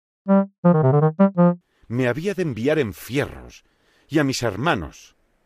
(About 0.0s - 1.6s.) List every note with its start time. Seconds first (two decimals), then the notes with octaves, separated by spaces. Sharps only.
0.29 G3
0.65 F3
0.74 D#3
0.83 C3
0.93 D3
1.02 D#3
1.20 G3
1.38 F3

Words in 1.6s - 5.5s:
me había de enviar en fierros, y a mis hermanos,